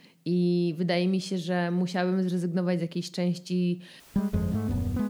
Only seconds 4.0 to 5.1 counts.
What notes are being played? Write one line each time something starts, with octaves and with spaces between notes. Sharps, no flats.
G3 G#3
G1 F2 F3 G#3
G#2 G3 A3
D#1 A#1 F#2 B3
G#3 B3